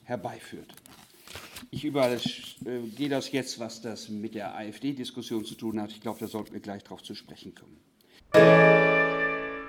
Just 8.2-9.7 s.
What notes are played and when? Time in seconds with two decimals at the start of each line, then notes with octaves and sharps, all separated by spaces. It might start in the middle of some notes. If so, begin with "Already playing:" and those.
8.34 E3 A3 C#4 G#4 D5 D#5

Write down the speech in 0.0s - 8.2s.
herbeiführt. Ich übergehe das jetzt, was das mit der AfD-Diskussion zu tun hat. Ich glaube, da sollten wir gleich darauf zu sprechen kommen.